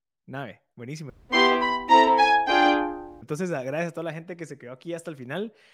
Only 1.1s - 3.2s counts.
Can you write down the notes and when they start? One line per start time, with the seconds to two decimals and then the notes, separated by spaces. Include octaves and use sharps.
1.33 B3 E4 G4 C6
1.62 B5
1.90 C4 E4 A4 A#5
2.19 G#5
2.47 D4 F4 G#4 G5